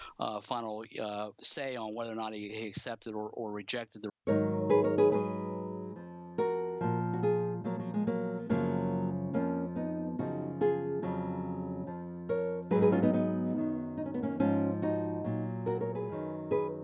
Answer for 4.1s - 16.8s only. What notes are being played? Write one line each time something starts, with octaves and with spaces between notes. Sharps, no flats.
G#2 D#3 F#3 A#4 C#5
G#4 B4
A#4 C#5
G#4 B4
G#2 F#3 G#4 B4
F2 F3
F#4 A#4
A#2 F3
F#4
F4 G#4
A#2 F3 F#3 A#3
F#3
G#3
F#3 A#3
F#2 C#3 F3 F#3 A#3
F2 F3 A#3 C#4
B3 D#4
F#2 C#3 F3 D#4 F#4
F4 G#4
F2 C#3 F#3
F2 F3
A#4 C#5
G#2 F#3 G#4 B4
G#4 B4
C#4 F4
B3 D#4
B3 D#4
F#2 D#3 F#3
D#4
C#4
B3
A#3 C#4
G#2 F3 C#4 F4
D#4 F#4
A#2 F#3
F#4 A#4
A#4 C#5
G#4 B4
F#2 D#3 F#3
G#4 B4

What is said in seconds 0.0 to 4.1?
uh, final uh, say on whether or not he, he accepted or, or rejected the